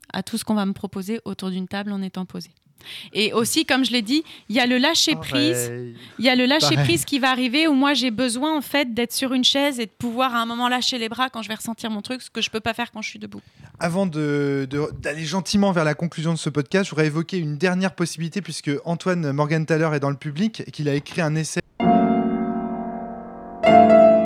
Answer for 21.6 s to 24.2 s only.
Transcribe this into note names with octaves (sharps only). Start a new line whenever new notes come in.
A1 A2 F#3 A#3 F5
E5
G2 E3 A3 F5
E5